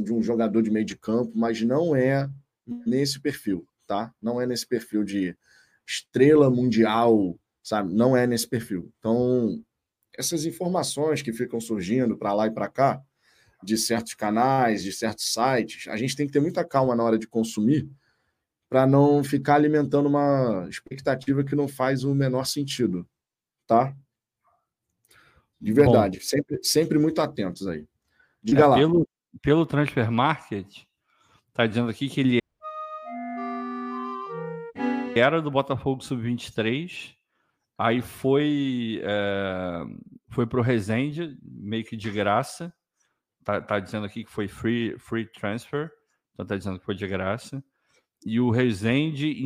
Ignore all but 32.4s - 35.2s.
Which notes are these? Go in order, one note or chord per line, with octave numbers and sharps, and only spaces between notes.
D#5 D#6
B3 F5
G4
C6
E3 A#4
D3 B3 C#4 G4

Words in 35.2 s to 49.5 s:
era do Botafogo Sub-23, aí foi, é, foi pro Resende, meio que de graça. Tá, tá dizendo aqui que foi free, free transfer, então tá dizendo que foi de graça. E o Resende